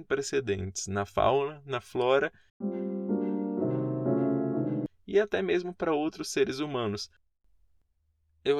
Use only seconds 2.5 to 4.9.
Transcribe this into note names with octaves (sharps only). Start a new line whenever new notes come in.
G3 C4 F4
G3 A#3 D4 F#4 A#4
C3 D#3 F#3
C#3 F#3 A3 C#4 F4
C3 D#3 G#3 B3 D4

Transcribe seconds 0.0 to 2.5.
precedentes na fauna, na flora